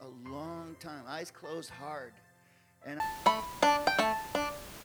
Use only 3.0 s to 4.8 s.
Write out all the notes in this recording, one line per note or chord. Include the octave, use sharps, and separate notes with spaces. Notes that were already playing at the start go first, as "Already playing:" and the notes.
Already playing: A5
A3 B5
D4 A5
G5
A3 A5
D4